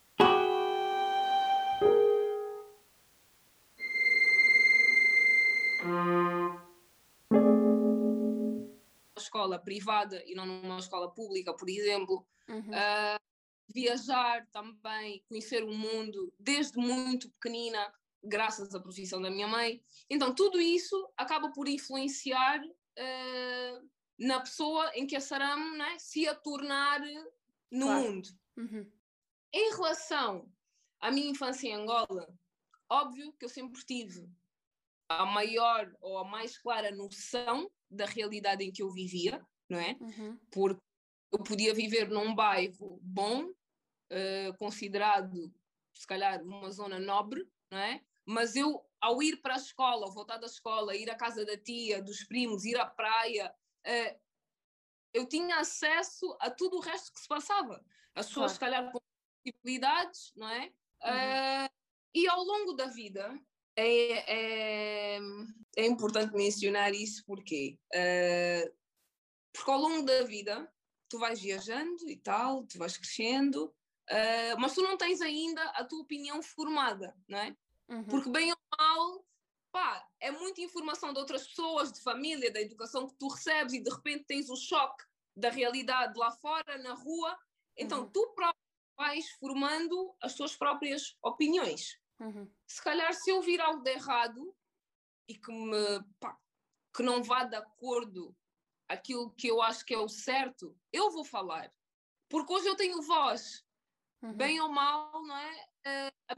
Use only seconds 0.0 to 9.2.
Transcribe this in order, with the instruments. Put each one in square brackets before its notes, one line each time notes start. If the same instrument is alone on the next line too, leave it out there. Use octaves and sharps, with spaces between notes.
[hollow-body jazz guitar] F#4 G#4 [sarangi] G5 [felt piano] B5 D6
[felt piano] G#4 A#4
[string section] C7
F3
[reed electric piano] A3 C4 G#4 D5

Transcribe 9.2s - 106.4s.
escola privada e não numa escola pública, por exemplo, uhum. uh, viajar também, conhecer o mundo desde muito pequenina, graças à profissão da minha mãe. Então, tudo isso acaba por influenciar uh, na pessoa em que a Saram né, se ia tornar no claro. mundo. Uhum. Em relação à minha infância em Angola, óbvio que eu sempre tive a maior ou a mais clara noção da realidade em que eu vivia, não é? Uhum. Porque eu podia viver num bairro bom, uh, considerado, se calhar, uma zona nobre, não é? Mas eu, ao ir para a escola, voltar da escola, ir à casa da tia, dos primos, ir à praia, uh, eu tinha acesso a tudo o resto que se passava. As pessoas, claro. se calhar, com possibilidades, não é? Uhum. Uh, e ao longo da vida, é, é, é importante mencionar isso porque, uh, porque ao longo da vida tu vais viajando e tal, tu vais crescendo, uh, mas tu não tens ainda a tua opinião formada, não é? Uhum. Porque bem ou mal, pá, é muita informação de outras pessoas, de família, da educação que tu recebes e de repente tens o choque da realidade lá fora, na rua, então uhum. tu próprio vais formando as tuas próprias opiniões. Uhum. Se calhar se eu vir algo de errado e que me pá, que não vá de acordo aquilo que eu acho que é o certo, eu vou falar. Porque hoje eu tenho voz. Uhum. Bem ou mal, não é? Eh, a